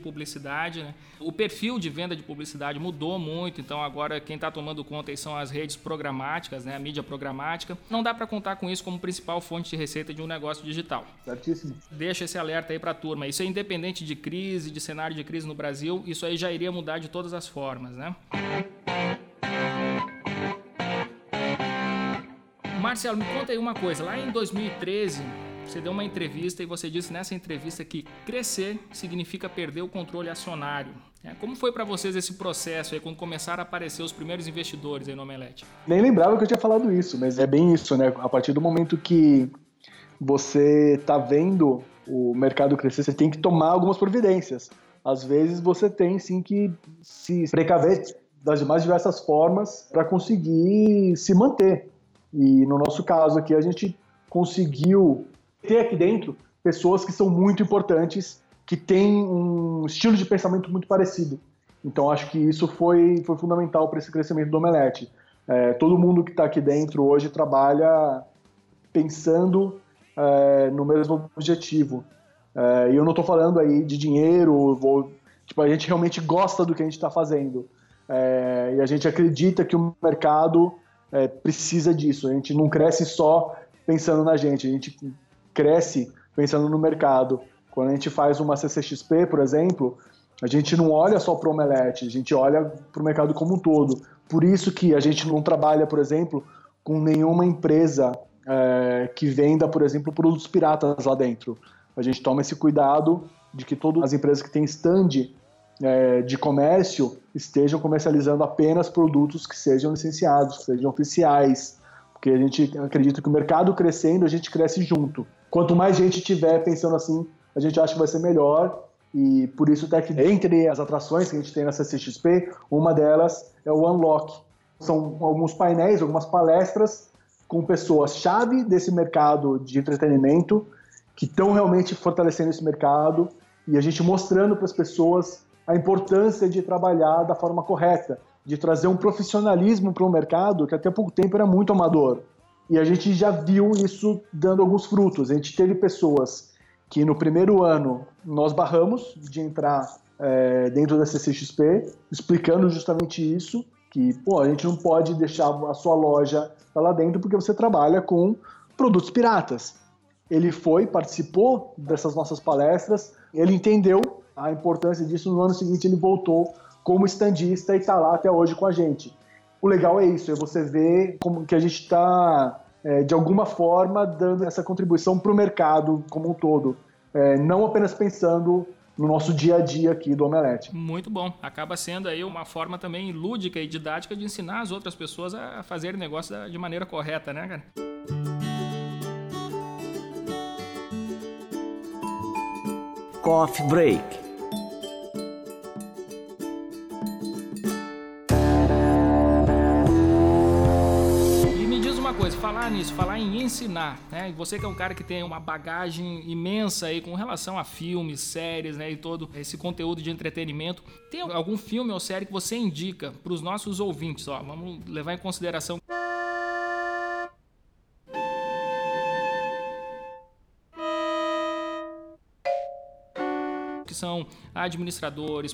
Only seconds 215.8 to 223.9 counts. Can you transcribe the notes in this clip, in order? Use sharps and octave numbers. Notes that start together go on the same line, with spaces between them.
F4 D5
C5 A5
E4 D#5
C#5 D5 F5
D4 F#4 C5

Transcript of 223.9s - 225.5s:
que são administradores,